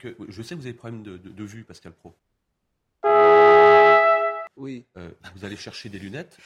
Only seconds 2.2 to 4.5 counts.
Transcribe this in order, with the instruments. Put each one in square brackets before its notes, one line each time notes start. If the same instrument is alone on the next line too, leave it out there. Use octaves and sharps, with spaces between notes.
[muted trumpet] G#4 [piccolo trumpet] E5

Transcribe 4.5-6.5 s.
Oui. Euh, vous allez chercher des lunettes.